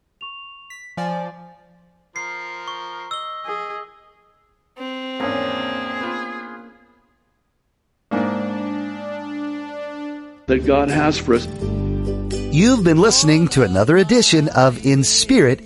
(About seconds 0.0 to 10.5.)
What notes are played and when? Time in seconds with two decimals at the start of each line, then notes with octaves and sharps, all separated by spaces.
0.21 C#6 F7
0.70 B6
0.97 F3 D5 G#5
2.16 F3 A#4 C6 C7
2.68 C#6
3.11 D#5 E6 G7
3.45 G#4
4.78 C4
5.20 G#1 E2 A#3 C#4 D4 G#4
6.01 B3 F4
8.11 G#2 A#3 D4